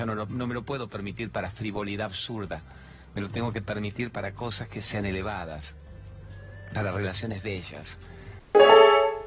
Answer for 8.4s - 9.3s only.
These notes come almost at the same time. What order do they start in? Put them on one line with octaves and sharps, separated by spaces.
G#4 C#5 E5 A4